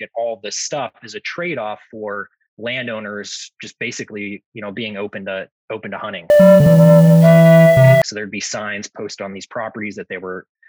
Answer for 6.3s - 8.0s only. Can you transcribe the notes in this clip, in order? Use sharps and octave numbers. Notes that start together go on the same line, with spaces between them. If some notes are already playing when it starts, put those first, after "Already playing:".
Already playing: D5
F#3
D3
E3
E5
C3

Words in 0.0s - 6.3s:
and all this stuff as a trade-off for landowners just basically, you know, being open to open to hunting.